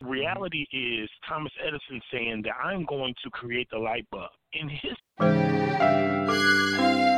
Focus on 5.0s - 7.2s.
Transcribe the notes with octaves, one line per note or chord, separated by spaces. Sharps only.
G#2 C#3 E3 G#3 G4 C5
G2 E5 F5
A4 D6 F#6 G#6 C7
C4 E4 F5